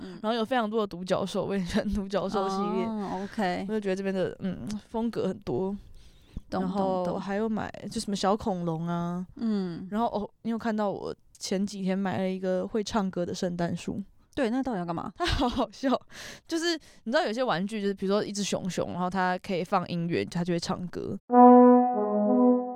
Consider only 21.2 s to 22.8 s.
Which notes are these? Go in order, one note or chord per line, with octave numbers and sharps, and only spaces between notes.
B3
G#3
B3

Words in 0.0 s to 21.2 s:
嗯然后有非常多的独角兽，我也喜欢独角兽系列。哦、OK，我就觉得这边的嗯风格很多，懂然后懂懂。还有买就什么小恐龙啊，嗯，然后哦，你有看到我前几天买了一个会唱歌的圣诞树，对，那到底要干嘛？它 好好笑，就是你知道有些玩具就是比如说一只熊熊，然后它可以放音乐，它就会唱歌。